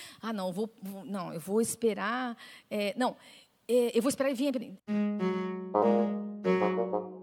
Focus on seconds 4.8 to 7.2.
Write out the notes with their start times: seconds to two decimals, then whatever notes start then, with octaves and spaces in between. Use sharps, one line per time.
4.88 G#3
5.20 F#3
5.74 G#2
5.82 A#2 G#3
6.45 F#2 F#3
6.61 G#2
6.77 A#2
6.92 G#2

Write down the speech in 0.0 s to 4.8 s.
Ah, não, vou, vou não, eu vou esperar. É, não, é, eu vou esperar ele vir.